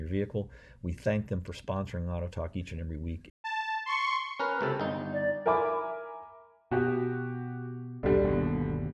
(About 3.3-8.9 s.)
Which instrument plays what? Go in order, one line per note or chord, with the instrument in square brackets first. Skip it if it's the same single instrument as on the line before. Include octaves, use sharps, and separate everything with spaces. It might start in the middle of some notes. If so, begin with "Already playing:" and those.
[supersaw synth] A5
C6 C#6 C#7
[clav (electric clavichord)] C#4 A#4 B4
C#2 C3 A4
G1 D#4
[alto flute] D5
[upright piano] A#4 E5 G#5 B5 D6
[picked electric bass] B2 [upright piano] F#4 G4
[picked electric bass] E1 C2 [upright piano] D3 G3
[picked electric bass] G1 D#2 B2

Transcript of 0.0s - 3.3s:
your vehicle. We thank them for sponsoring Auto Talk each and every week.